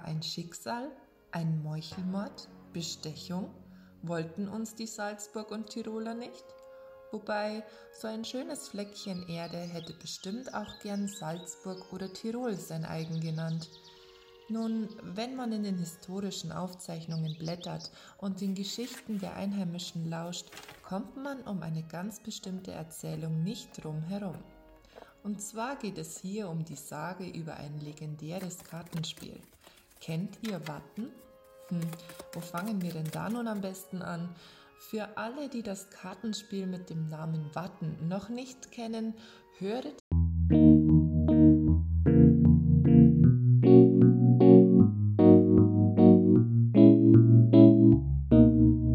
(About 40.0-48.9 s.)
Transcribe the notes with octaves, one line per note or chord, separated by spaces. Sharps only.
E2
D#3 A#3 D#4
E2
D#3 A#3 D#4
E2
C#3 E3 A#3
E2
C#3 E3 A#3
B2
F#3 A#3 C#4 F#4
B2
F#3 A#3 C#4 F#4
G#2
F#3 A#3 D#4 F#4
G#2
F#3 A#3 D#4 F#4
A#2
G#3 C#4 E4
A#2
G#3 C#4 E4
C#2
B2 A#3 D#4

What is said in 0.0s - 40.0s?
ein Schicksal, ein Meuchelmord, Bestechung? Wollten uns die Salzburg und Tiroler nicht? Wobei so ein schönes Fleckchen Erde hätte bestimmt auch gern Salzburg oder Tirol sein eigen genannt. Nun, wenn man in den historischen Aufzeichnungen blättert und den Geschichten der Einheimischen lauscht, kommt man um eine ganz bestimmte Erzählung nicht drum herum. Und zwar geht es hier um die Sage über ein legendäres Kartenspiel. Kennt ihr Watten? Hm, wo fangen wir denn da nun am besten an? Für alle, die das Kartenspiel mit dem Namen Watten noch nicht kennen, höret